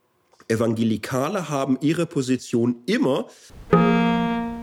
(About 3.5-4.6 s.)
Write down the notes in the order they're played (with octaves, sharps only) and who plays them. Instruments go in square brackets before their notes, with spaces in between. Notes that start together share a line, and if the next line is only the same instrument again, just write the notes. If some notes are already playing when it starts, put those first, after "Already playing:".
[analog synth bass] F3 [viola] A#3 [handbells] G#4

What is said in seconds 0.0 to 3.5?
Evangelikale haben ihre Position immer